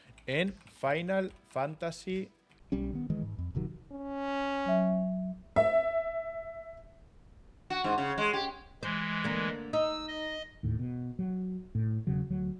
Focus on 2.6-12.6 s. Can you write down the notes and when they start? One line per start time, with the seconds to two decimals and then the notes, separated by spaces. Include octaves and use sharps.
2.72 B1 G3 C#4
2.93 D#3 B3
3.10 D#3 E3 G#3
3.22 G#2
3.39 F2
3.55 D#1 C3 D#3 F#3
3.92 C#4
4.66 F#3 E5
5.56 E5
7.70 F#4
7.84 G#2
7.98 C#3
8.18 G#3
8.33 G4
8.83 E3 G#3 C5
9.24 D3 A#3
9.73 D#4 E6
10.08 D#5
10.63 D#2 A2
10.79 B2
11.19 F#3
11.75 A2
12.07 E1 C#3 F#3
12.30 D2 F#3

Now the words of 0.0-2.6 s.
en Final Fantasy